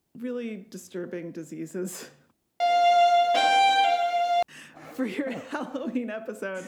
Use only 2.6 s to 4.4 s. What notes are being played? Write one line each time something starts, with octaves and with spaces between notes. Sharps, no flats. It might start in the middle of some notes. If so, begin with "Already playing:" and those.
Already playing: F5
G5
F5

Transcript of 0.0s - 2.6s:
really disturbing diseases